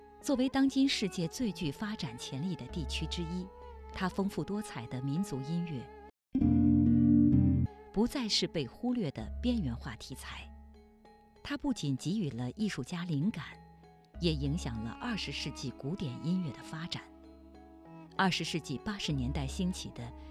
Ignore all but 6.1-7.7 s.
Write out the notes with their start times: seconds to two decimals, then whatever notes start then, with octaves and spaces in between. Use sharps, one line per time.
6.35 C4
6.41 F2 C3 A#3 D4
6.86 A#3 D4
7.32 F2 C3 G3 C4